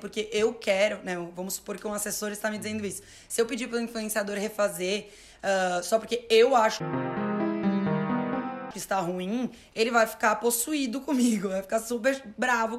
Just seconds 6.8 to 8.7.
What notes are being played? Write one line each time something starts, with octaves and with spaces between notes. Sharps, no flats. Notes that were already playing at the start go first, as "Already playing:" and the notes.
Already playing: D#3 F3 C4
C3
G#3
E4
G3
D#3
B3
C4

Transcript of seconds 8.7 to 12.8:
que está ruim, ele vai ficar possuído comigo, vai ficar super bravo